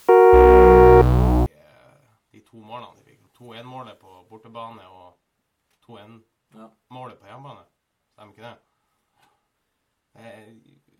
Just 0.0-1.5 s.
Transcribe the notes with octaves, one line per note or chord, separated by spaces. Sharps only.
F#4 A#4
B1